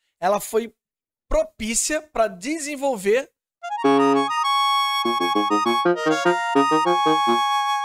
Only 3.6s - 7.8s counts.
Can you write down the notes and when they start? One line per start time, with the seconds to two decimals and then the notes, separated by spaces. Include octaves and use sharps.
3.63 F5
3.70 G#5
3.77 A#5
3.83 C#3 G#5 C#6
3.99 A#5 D#6
4.14 G#5 C#6
4.29 A#5 D#6
4.44 G#5 C#6
5.04 A#2 G#5 C#6
5.20 F2 G#5 C#6
5.34 G#2 G#5 C#6
5.50 G#2 A#5 D#6
5.65 A#2 G#5 C#6
5.85 F3
5.95 A#4 D#5
6.06 D#3
6.10 C#5 F5
6.25 F3 F5 A#5
6.55 C#3 A#5 D#6
6.71 D#3
6.85 F3 G#5 C#6
7.06 D#3
7.27 A#2